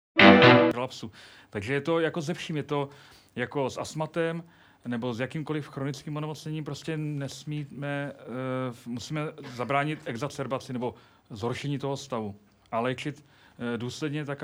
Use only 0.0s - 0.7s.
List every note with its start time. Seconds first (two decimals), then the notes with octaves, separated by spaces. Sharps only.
0.21 G2 B3 E4 B4 D5
0.43 B2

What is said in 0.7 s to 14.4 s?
relapsů. Takže je to jako ze vším, je to jako s astmatem, nebo s jakýmkoliv chronickým onemocněním prostě nesmíme, uh, musíme zabránit exacerbaci nebo zhoršení toho stavu a léčit uh, důsledně tak,